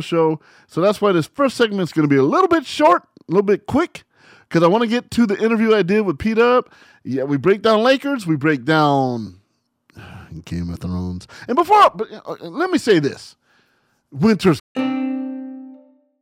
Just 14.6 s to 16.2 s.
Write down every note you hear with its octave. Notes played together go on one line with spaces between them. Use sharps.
C4 D4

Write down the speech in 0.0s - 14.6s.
show, so that's why this first segment is gonna be a little bit short, a little bit quick, because I want to get to the interview I did with P Dub. Yeah, we break down Lakers, we break down Game of Thrones, and before, but uh, let me say this: Winter's